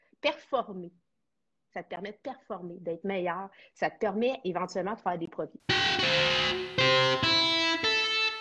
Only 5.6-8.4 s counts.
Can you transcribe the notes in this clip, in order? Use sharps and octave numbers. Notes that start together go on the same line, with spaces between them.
F#4 G5
F#4 C5
G4 C5
E4
A4